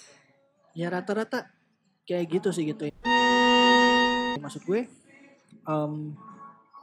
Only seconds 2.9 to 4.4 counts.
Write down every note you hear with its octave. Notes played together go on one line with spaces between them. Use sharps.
B3 A#5